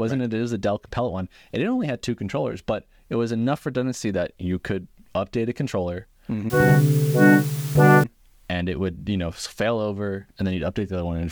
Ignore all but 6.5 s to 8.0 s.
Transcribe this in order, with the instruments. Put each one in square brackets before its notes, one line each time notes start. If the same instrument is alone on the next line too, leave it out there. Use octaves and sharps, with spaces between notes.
[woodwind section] B2 G3 D4 F#4 [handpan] D3
[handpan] C3
D3
[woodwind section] B2 G3 D4 F#4
[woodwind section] B2 G3 D4 F#4 [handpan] D3